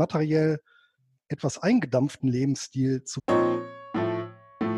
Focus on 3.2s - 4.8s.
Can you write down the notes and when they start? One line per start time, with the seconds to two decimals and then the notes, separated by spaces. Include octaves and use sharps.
3.28 A#2 F3 C4 D#4 C#5
3.94 A2 F3 A3
4.61 A2 F3 A3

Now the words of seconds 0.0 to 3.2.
materiell etwas eingedampften Lebensstil zu